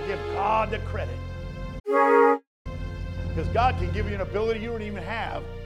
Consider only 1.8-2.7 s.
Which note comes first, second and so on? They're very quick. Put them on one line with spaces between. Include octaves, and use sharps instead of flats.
G#4 C#4 A#4